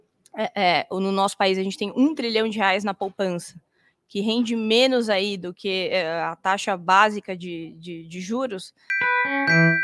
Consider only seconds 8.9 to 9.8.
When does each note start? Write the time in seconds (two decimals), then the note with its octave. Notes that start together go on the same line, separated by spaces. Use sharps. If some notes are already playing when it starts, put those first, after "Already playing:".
Already playing: G6 B6 D7
9.01 B4
9.25 C#4
9.48 E3 G6 B6 D7